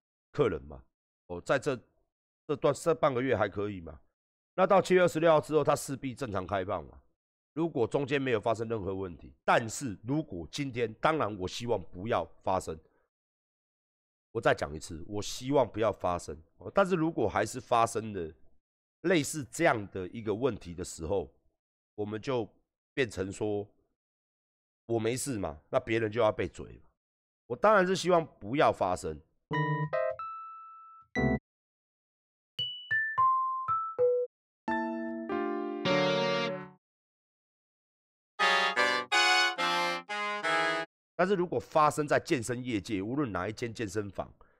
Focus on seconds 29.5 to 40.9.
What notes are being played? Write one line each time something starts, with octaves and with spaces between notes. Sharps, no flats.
D3 D#3 B5 A#6
C5 D#5 E5
E6
C#2 C3 A3 B3 B6
F#7
A6
C6
E6
B4
A#3 E4 E5 A5 A6
A3 D4 F4 G4
D3 F#3 A#3 C#5
F#3 G3 G#4 C#5 D#5 F5
G2 B2 C5 D5
F4 G#4 C#5 F#5
F3 C4 D4
G#3
D#3 E3 E4 G#4